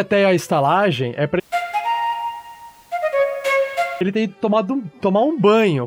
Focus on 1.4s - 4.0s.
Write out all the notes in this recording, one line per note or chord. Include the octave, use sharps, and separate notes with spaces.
F5
G#5
A#5
F5
D#5
C#5
C#5
F5